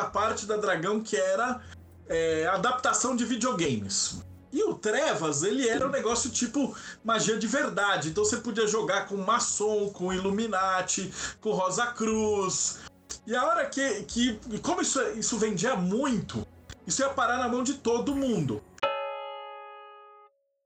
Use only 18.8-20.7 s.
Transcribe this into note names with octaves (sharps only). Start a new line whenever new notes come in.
G#4 C#5 D#5 A5 E6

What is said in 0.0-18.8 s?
parte da Dragão que era é, adaptação de videogames. E o Trevas, ele era um negócio tipo magia de verdade. Então você podia jogar com Maçom, com Illuminati, com Rosa Cruz. E a hora que. que como isso, isso vendia muito, isso ia parar na mão de todo mundo.